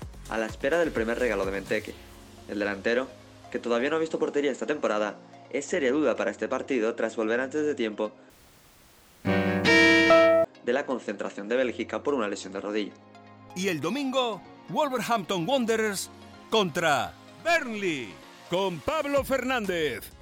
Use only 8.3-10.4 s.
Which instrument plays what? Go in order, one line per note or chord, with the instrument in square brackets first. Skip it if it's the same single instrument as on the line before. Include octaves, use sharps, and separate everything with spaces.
[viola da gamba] G2 F#3
E4 A#4
[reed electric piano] E5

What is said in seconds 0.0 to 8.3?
a la espera del primer regalo de Menteque. El delantero, que todavía no ha visto portería esta temporada, es seria duda para este partido tras volver antes de tiempo